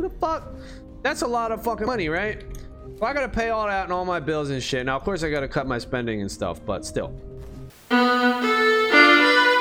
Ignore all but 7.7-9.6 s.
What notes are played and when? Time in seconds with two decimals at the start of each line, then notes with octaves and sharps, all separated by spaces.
7.90 B3
8.41 A4
8.91 D4 F4
9.20 B4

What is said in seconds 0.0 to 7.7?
the fuck? That's a lot of fucking money, right? So I got to pay all that and all my bills and shit. Now, of course I got to cut my spending and stuff, but still.